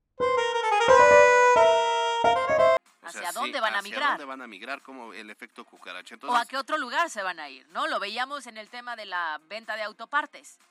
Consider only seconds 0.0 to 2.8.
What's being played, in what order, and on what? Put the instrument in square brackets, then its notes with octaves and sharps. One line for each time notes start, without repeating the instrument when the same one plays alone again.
[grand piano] B4 [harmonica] C5
[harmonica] A#4
A#4
A4
G#4
A#4
[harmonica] B4 [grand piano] C5
[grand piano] D5
D5
[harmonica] A#4 [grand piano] E5
[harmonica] A#4 [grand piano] F5
[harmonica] C5
[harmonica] C#5 [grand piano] D#5
[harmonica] C5 [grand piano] E5